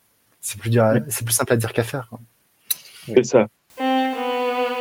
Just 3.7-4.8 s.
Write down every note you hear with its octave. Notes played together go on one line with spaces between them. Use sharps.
C4
B3